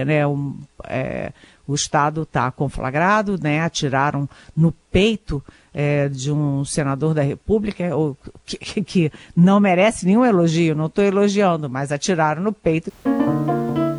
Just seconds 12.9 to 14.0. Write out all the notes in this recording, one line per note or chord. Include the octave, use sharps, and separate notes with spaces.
A#3 C#4
D4
D3 D#4
A#3 F4
D3
E4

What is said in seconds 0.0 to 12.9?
né? Um, é, o Estado está conflagrado, né? Atiraram no peito é, de um senador da República, ou, que, que não merece nenhum elogio, não estou elogiando, mas atiraram no peito